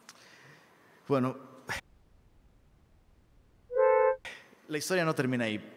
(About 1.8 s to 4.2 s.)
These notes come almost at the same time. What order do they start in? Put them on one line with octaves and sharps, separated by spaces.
B4 C5 A4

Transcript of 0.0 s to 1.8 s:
Bueno,